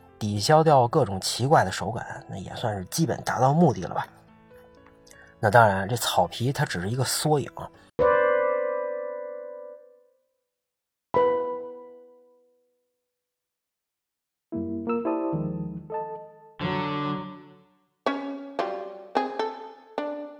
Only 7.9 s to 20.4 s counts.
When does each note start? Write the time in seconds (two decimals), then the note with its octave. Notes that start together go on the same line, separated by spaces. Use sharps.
7.99 B4 C5 D5
11.14 B4 B5
14.52 F#2 G3 A#3 E4
14.87 A#3 F4 A#4 E6
15.05 E4 G4 C5 D5 A5 D#6
15.32 D#2 D#3 F3 G#3
15.90 A4 D#5 A5
16.61 D3 F#3
18.06 C#4 C#5
18.59 F#3 G3 F4
19.15 C4 G#4
19.39 A4
19.98 D4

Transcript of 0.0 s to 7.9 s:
抵消掉各种奇怪的手感，那也算是基本达到目的了吧？那当然，这草皮它只是一个缩影，